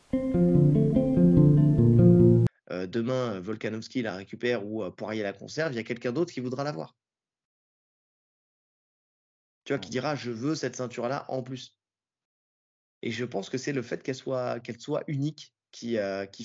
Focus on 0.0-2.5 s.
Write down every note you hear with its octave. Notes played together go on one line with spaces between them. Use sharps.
C4
F3
D3
A3
C4
F3
D3
A3
A#2
F3
A#2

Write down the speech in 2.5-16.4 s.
euh, demain, Volkanovski la récupère ou euh, Poirier la conserve, il y a quelqu'un d'autre qui voudra l'avoir. Tu vois, qui dira je veux cette ceinture-là en plus. Et je pense que c'est le fait qu'elle soit, qu'elle soit unique qui, euh, qui